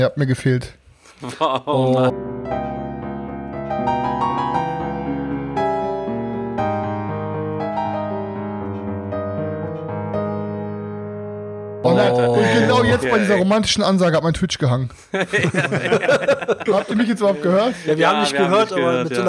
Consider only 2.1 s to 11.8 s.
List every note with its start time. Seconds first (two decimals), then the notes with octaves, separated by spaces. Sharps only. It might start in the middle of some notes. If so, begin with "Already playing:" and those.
Already playing: C#2 B2 G3
2.26 B2
2.45 E5
2.51 C#2 D#5 G5
2.77 C#2
3.02 C#2
3.28 C#2
3.53 C#2 E5
3.70 D#5 G5
3.79 B2
3.87 G5 A#5
4.04 C#2 G#5 B5
4.21 A#5 C#6
4.29 C#2
4.38 G#5 B5
4.54 E3 G5 A#5
4.80 C#2
5.06 C#3
5.31 C#3
5.56 G3 E5 G#5
5.82 G3
6.07 A#2
6.33 G3
6.58 G#2 D#5 G5
6.83 G#2
7.09 D#3
7.34 D#3
7.59 G#2 E5 G#5
7.77 G5 A#5
7.85 G#2
7.93 D#5 G5
8.11 G3
8.36 G#2
8.61 G2
8.87 G2
9.12 G2 D#5
9.38 D#3
9.63 E3
9.89 G#2
10.13 G#3 D#5